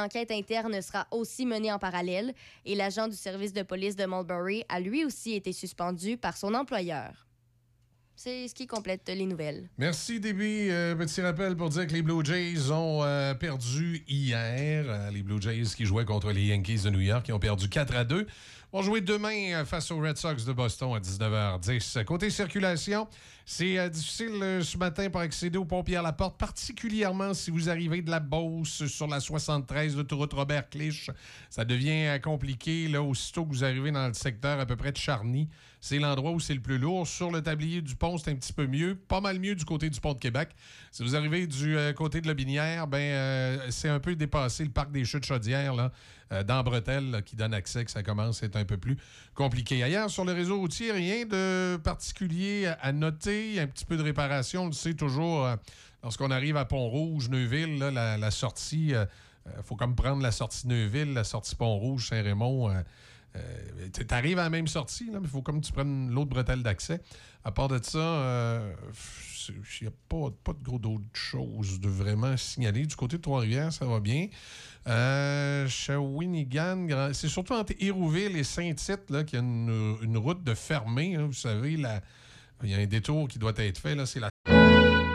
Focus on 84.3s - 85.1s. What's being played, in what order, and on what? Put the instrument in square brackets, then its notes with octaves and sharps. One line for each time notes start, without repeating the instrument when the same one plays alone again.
[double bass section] E2 B2 A3 C#4 [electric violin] B4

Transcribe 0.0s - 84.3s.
enquête interne sera aussi menée en parallèle et l'agent du service de police de Mulberry a lui aussi été suspendu par son employeur. C'est ce qui complète les nouvelles. Merci, Déby. Euh, petit rappel pour dire que les Blue Jays ont euh, perdu hier. Euh, les Blue Jays qui jouaient contre les Yankees de New York, qui ont perdu 4 à 2. Vont jouer demain euh, face aux Red Sox de Boston à 19h10. Côté circulation, c'est euh, difficile euh, ce matin pour accéder au pont Pierre-Laporte, particulièrement si vous arrivez de la Beauce sur la 73 l'autoroute Robert Clich. Ça devient compliqué là, aussitôt que vous arrivez dans le secteur à peu près de Charny. C'est l'endroit où c'est le plus lourd. Sur le tablier du pont, c'est un petit peu mieux. Pas mal mieux du côté du pont de Québec. Si vous arrivez du côté de la Binière, ben, euh, c'est un peu dépassé le parc des Chutes Chaudières dans qui donne accès, que ça commence à un peu plus compliqué. Ailleurs, sur le réseau routier, rien de particulier à- noter. Un petit peu de réparation, on le sait toujours. euh, lorsqu'on arrive à Pont-Rouge, Neuville, la, sortie, il faut comme prendre la sortie Neuville, la sortie Pont-Rouge, Saint-Raymond. euh, euh, tu arrives à la même sortie, mais il faut comme tu prennes l'autre bretelle d'accès. À part de ça, euh, il n'y a pas, de gros d'autres choses de vraiment signaler. Du côté de Trois-Rivières, ça va bien. Euh, Shawinigan, c'est surtout entre Hérouville et Saint-Tite qu'il y a une, route de fermée. hein. vous savez, il y a un détour qui doit être fait. C'est la